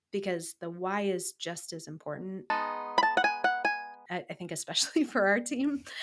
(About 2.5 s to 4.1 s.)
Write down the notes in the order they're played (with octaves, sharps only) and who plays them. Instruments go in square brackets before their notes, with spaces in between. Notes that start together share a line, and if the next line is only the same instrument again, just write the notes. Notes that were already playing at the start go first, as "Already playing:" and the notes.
Already playing: [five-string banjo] G#3 B3 D#4 A5
B5
A5
F#5
G#5
F#5
G#5